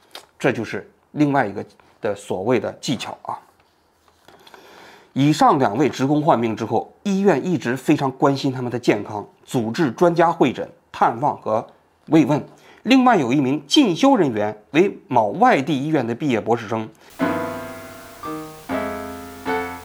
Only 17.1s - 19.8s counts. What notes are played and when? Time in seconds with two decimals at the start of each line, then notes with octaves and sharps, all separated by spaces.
17.19 G2 D#3 F3 B3 C4 E4
18.23 D#3 D6
18.69 F2 G#3 E5
19.46 F2 A4 F#5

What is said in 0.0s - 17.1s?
这就是另外一个的所谓的技巧啊。以上两位职工患病之后，医院一直非常关心他们的健康，组织专家会诊、探望和慰问。另外有一名进修人员为某外地医院的毕业博士生，